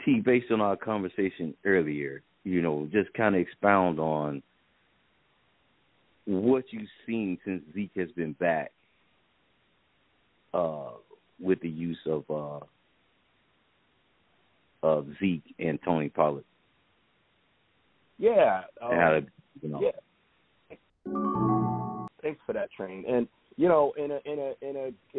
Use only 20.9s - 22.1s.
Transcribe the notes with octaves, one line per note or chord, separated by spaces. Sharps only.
G#3 C#4 F#4
D6
C#6
B2 F#3 A3 E4 G#4 A5
F#5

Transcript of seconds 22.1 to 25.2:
Thanks for that, train. And you know, in a in a in a